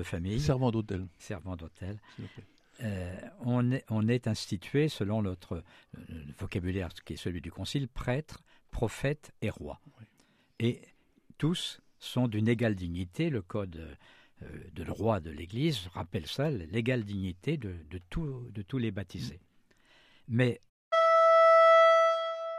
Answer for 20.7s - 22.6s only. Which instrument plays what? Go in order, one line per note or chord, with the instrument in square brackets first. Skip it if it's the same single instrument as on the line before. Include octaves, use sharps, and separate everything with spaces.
[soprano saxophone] E5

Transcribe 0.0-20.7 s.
famille. Servant d'hôtel. Servant d'hôtel. Euh, on, est, on est institué, selon notre euh, vocabulaire qui est celui du Concile, prêtre, prophète et roi. Et tous sont d'une égale dignité. Le code euh, de roi de l'Église rappelle ça, l'égale dignité de, de, de tous les baptisés. Mais